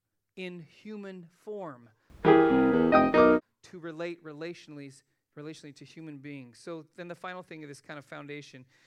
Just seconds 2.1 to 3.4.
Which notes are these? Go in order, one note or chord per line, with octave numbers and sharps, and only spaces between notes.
E3 G4 G#4 A#4
C2
E2
F1 D#5 G5 D#6
B1 D#4 A#4 D6